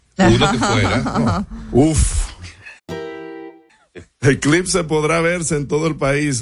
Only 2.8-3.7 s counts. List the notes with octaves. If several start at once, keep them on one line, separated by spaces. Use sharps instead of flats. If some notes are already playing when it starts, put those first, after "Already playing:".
E4 G4 A#4